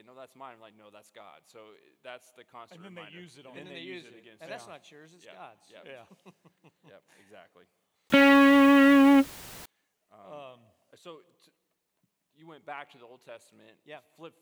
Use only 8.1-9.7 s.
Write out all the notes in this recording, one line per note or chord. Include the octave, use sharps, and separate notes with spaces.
C#4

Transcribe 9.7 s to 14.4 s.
Um, So t- you went back to the Old Testament. Yeah. Flip